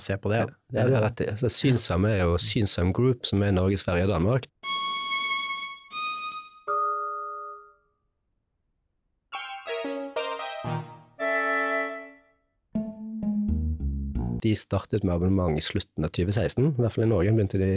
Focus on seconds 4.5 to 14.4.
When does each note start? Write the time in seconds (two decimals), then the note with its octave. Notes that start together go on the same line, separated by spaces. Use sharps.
4.65 C#6
5.92 D#6
6.67 G#4 D5 D6 D#6 F6
9.32 G5 C6 C#6 E6 F6
9.66 A#4 C#5 E5 D#6
9.85 C#4
10.16 A#4 C5 D#5 A#5 C6 D6
10.39 D#5 E5 G5
10.64 A#2 D#3
11.20 C#4 A4 D5 E5
12.75 A3
13.23 G#3
13.48 D#2
13.80 C#2
14.15 A#1